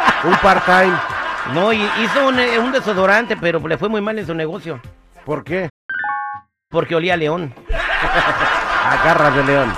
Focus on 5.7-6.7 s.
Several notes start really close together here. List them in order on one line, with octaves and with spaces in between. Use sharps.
G6 F#6 A6 G#5 C#6